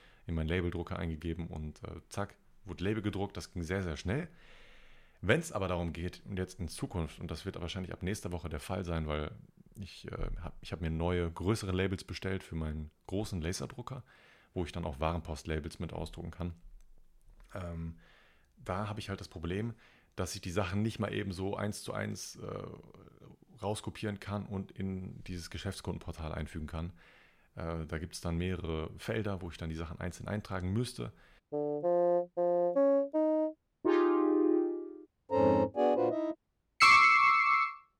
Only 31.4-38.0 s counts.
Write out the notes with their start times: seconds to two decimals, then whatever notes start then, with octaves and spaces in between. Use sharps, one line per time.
31.52 D3
31.83 F3
32.37 F3
32.76 C#4
33.14 D#4
33.85 D#4 F4 G4 G#4
35.31 F2 G#2 C#4 A4 C5 A#5
35.76 B3 D4 F#4 G#4 D5 G#5
35.95 A#2 D4 F4 F#4 B4 C5
36.10 D#4 E4 D#5 E5
36.80 C#6 D6 E6 C7 C#7